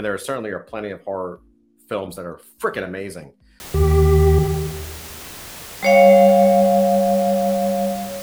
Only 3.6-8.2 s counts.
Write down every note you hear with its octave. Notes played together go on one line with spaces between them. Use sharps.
D#2 G4
G3 C#5 F5